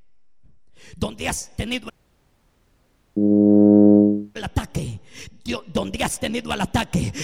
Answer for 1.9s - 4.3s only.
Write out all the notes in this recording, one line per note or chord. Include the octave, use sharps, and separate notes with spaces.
G#2